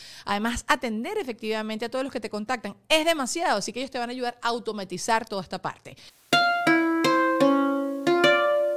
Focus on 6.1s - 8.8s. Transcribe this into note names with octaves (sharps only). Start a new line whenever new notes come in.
F5
E4
C5
C#4
F4
D5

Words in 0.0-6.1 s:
Además, atender efectivamente a todos los que te contactan es demasiado, así que ellos te van a ayudar a automatizar toda esta parte.